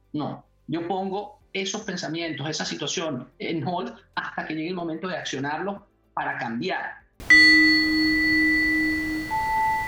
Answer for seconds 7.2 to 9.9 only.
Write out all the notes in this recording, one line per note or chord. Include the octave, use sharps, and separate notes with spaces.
D#4 B6
A5